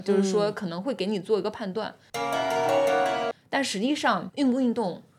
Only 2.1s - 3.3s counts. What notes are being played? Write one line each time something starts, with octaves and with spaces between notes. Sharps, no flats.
C#3 A#3
B2 E4
B2 A#4
D#3
C#3 C#5
A#3 B3
E4